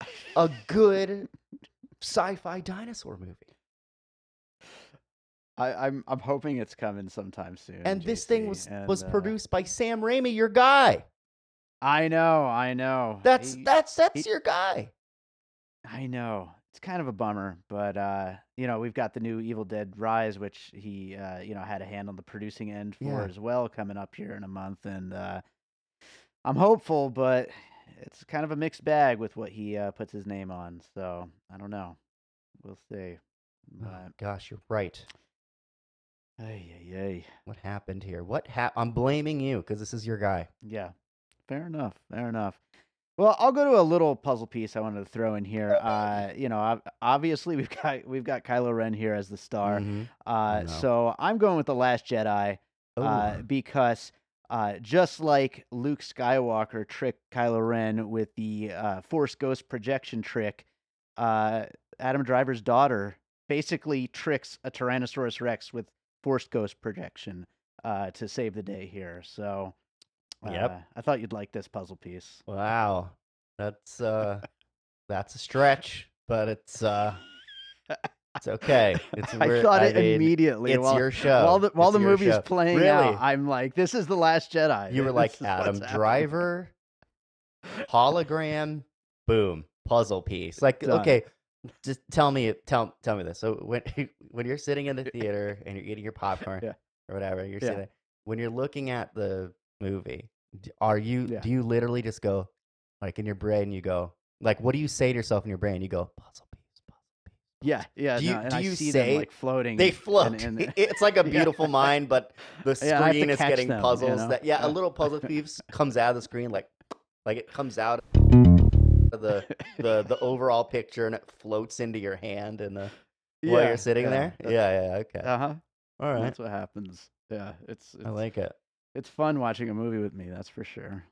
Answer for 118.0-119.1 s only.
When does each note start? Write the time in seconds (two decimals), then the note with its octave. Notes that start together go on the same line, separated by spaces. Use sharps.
118.14 D1
118.32 B2
118.45 F2
118.58 D#1
118.73 D1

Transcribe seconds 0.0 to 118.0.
a good sci-fi dinosaur movie. I, I'm I'm hoping it's coming sometime soon. And this thing was and, was uh, produced by Sam Raimi, your guy. I know, I know. That's He- that's that's he- your guy. I know. It's kind of a bummer, but uh, you know, we've got the new Evil Dead Rise, which he uh, you know, had a hand on the producing end for Yeah. as well, coming up here in a month, and uh, I'm hopeful, but it's kind of a mixed bag with what he uh, puts his name on. So I don't know. We'll see. Oh, gosh, you're right. ay, ay, ay. What happened here? What hap- I'm blaming you because this is your guy. Yeah, fair enough. Fair enough. Well, I'll go to a little puzzle piece I wanted to throw in here. Uh, you know, obviously we've got we've got Kylo Ren here as the star. Mhm. Uh, no. so I'm going with the Last Jedi uh, because uh, just like Luke Skywalker tricked Kylo Ren with the uh, Force Ghost projection trick, uh, Adam Driver's daughter basically tricks a Tyrannosaurus Rex with Force Ghost projection. uh, to save the day here. So, uh, Yep. I thought you'd like this puzzle piece. Wow, that's uh, that's a stretch, but it's uh, it's okay. It's I thought it mean, immediately. It's while, your show. while the while It's the movie's show. playing Really? out. I'm like, this is the Last Jedi. You were like Adam. Driver, hologram, boom, puzzle piece. Like, Done. okay, just tell me, tell tell me this. So when when you're sitting in the theater and you're eating your popcorn Yeah. or whatever, you're Yeah. sitting when you're looking at the movie. Are you? Yeah. Do you literally just go like in your brain? You go like, what do you say to yourself in your brain? You go puzzle piece, puzzle piece. Yeah, yeah. Do you- no, and do I you see say- them like floating? They float. and- and- it's like a Yeah. beautiful mind, but the Yeah, I have to screen is getting them, you puzzles. know? That yeah, Yeah. a little puzzle piece comes out of the screen, like like it comes out